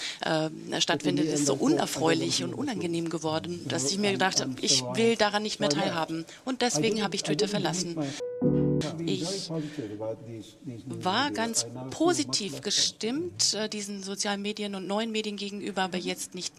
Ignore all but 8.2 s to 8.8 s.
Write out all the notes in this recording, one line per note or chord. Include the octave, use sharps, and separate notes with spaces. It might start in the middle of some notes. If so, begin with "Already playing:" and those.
Already playing: B4
D2 D3 F#3 B3